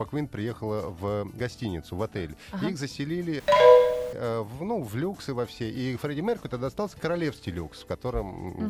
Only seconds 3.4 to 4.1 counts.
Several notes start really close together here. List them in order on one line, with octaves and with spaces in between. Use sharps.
D5 B5 D#5 B4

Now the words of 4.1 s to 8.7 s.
э, в, ну, в люксы во все. И Фредди Меркьюри тогда остался королевский люкс, в котором... м,